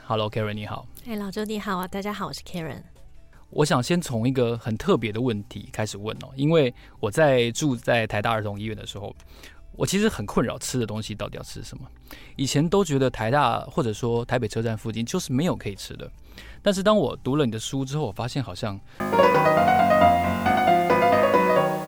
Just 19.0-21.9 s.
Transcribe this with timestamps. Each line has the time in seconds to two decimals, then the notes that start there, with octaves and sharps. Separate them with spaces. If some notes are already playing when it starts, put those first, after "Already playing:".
Already playing: G#1
19.12 F#3 A#4
19.19 C#5
19.23 B4
19.34 D#3 B4
19.45 D#5
19.57 F#1 F5
19.68 F#5
19.79 F#1 F5
19.90 D#5
20.01 F2 F5
20.24 F#1
20.45 G#1 F#5
20.57 F#5
20.67 F3 F5
20.90 G#1 B4
21.02 F5
21.12 G#1 D#5
21.23 C#5
21.34 F#3 B4
21.49 D#5
21.56 D#3 C#5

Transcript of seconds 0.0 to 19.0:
Hello，Karen，你好。哎，老周你好啊，大家好，我是 Karen。我想先从一个很特别的问题开始问哦，因为我在住在台大儿童医院的时候，我其实很困扰吃的东西到底要吃什么。以前都觉得台大或者说台北车站附近就是没有可以吃的，但是当我读了你的书之后，我发现好像